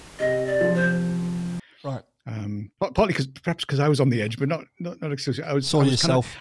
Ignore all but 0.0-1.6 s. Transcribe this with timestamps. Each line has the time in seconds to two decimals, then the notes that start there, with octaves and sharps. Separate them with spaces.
0.19 C3 D#5
0.46 D5
0.61 F3
0.75 C5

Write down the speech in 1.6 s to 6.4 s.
Right. um par- partly because perhaps because i was on the edge but not not not exclusively i was Saw I was yourself.